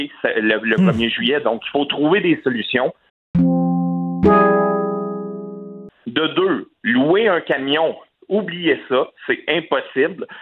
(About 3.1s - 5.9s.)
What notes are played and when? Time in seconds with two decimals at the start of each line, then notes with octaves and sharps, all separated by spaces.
3.35 F3 C4
4.23 G3 E4 G#4